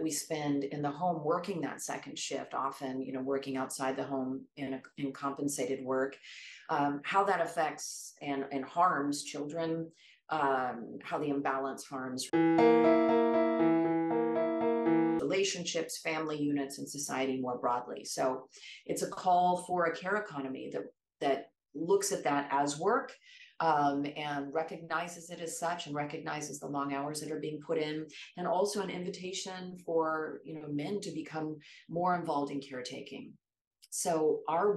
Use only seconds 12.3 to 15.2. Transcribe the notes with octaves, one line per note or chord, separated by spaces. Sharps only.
E3
A#3
E4
A#3
E4
E3
E3
A#3
E4
A#3
E3